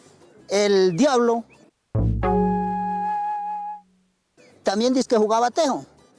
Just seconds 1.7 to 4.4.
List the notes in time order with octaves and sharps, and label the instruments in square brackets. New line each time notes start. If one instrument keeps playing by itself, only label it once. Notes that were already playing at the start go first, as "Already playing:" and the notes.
[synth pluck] A#1 A2
[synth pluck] F#3 F#4 G#4 [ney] G#5